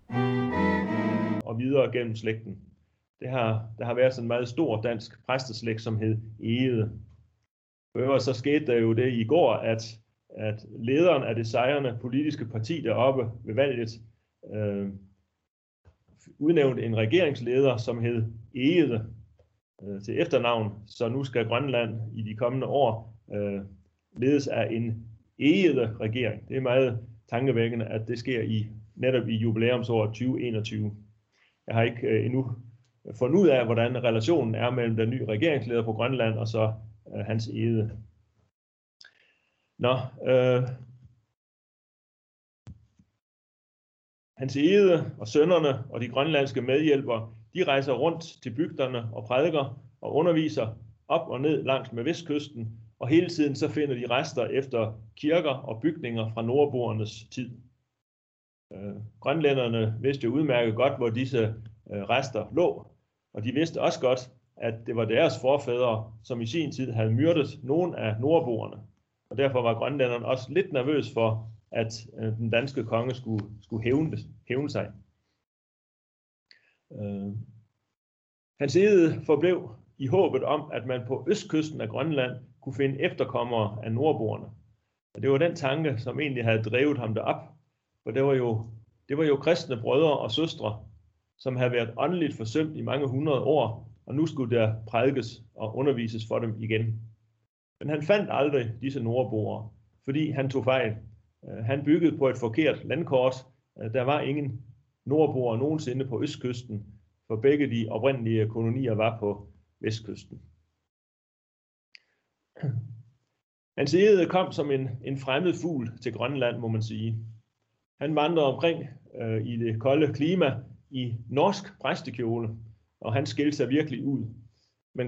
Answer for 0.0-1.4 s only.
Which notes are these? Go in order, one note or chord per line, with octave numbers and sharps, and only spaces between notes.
B2 B3 G4
F2 G3 D#4 A4 B4
A2 F3 G#3 A#3 D#4 E4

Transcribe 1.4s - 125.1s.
og videre gennem slægten. Det har, der har været sådan en meget stor dansk præsteslægt, som hed Ede. For så skete der jo det i går, at, at lederen af det sejrende politiske parti deroppe ved valget øh, udnævnte en regeringsleder, som hed Ede øh, til efternavn, så nu skal Grønland i de kommende år øh, ledes af en Ede regering. Det er meget tankevækkende, at det sker i netop i jubilæumsåret 2021. Jeg har ikke øh, endnu fundet ud af, hvordan relationen er mellem den nye regeringsleder på Grønland og så øh, hans Ede. Nå, øh, Hans Ede og sønnerne og de grønlandske medhjælpere, de rejser rundt til bygderne og prædiker og underviser op og ned langs med vestkysten, og hele tiden så finder de rester efter kirker og bygninger fra nordboernes tid. Øh, grønlænderne vidste jo udmærket godt, hvor disse øh, rester lå, og de vidste også godt, at det var deres forfædre, som i sin tid havde myrdet nogle af nordboerne. Og derfor var grønlænderne også lidt nervøs for, at øh, den danske konge skulle, skulle hævne, hævne sig. Øh, hans ede forblev i håbet om, at man på østkysten af Grønland kunne finde efterkommere af nordboerne. Og det var den tanke, som egentlig havde drevet ham derop, for det var jo, det var jo kristne brødre og søstre, som havde været åndeligt forsømt i mange hundrede år, og nu skulle der prædikes og undervises for dem igen. Men han fandt aldrig disse nordboere, fordi han tog fejl. Øh, han byggede på et forkert landkort. Øh, der var ingen nordboere nogensinde på østkysten, for begge de oprindelige kolonier var på vestkysten. Hans Ede kom som en, en fremmed fugl til Grønland, må man sige. Han vandrede omkring øh, i det kolde klima i norsk præstekjole, og han skilte sig virkelig ud. Men